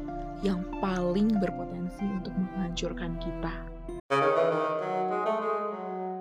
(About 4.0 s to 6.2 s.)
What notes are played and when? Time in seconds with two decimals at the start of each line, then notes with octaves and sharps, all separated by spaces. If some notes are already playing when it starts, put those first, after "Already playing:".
4.11 C#3
4.21 D#3
4.36 E3
4.51 D#3
4.81 F#3
5.10 G#3
5.25 A3
5.41 G#3
5.71 F#3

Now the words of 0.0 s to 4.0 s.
yang paling berpotensi untuk menghancurkan kita.